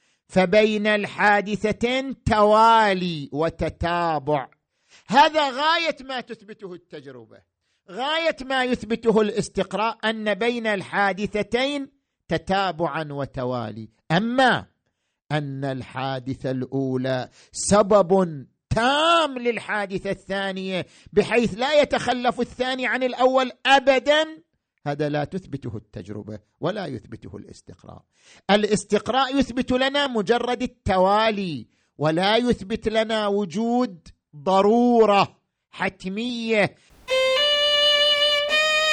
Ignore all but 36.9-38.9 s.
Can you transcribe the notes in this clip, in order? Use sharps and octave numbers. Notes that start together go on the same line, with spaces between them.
C5
D5
D#5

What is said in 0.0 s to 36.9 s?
فبين الحادثتين توالي وتتابع. هذا غاية ما تثبته التجربة. غاية ما يثبته الاستقراء أن بين الحادثتين تتابعا وتوالي. أما أن الحادثة الأولى سبب تام للحادثة الثانية بحيث لا يتخلف الثاني عن الأول ابدا هذا لا تثبته التجربة ولا يثبته الاستقراء. الاستقراء يثبت لنا مجرد التوالي ولا يثبت لنا وجود ضرورة حتمية